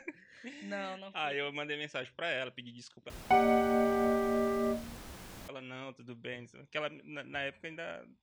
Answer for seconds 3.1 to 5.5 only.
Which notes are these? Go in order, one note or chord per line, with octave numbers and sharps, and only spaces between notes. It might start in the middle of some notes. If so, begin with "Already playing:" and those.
A#3 G4 D5 D#5 F#5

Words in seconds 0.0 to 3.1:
não, não foi. Aí eu mandei mensagem pra ela, pedi desculpa.